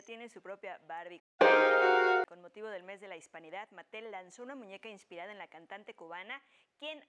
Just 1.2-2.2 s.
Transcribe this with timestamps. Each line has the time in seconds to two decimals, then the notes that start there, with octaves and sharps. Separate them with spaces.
1.41 D#4 G4 G#4 A#4 C5 F5
1.80 F#4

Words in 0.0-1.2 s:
tiene su propia Barbie.